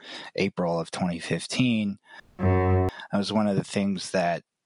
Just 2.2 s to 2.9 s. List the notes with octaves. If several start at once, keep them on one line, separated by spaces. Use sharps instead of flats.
F#2